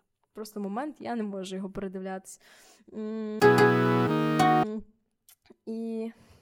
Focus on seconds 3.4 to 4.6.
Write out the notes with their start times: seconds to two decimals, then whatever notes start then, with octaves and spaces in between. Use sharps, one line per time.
3.41 B2 F#3 B3 E4 G#4
3.58 G#4
4.06 D#3 A#3 D#4
4.39 F#4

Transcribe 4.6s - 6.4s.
І...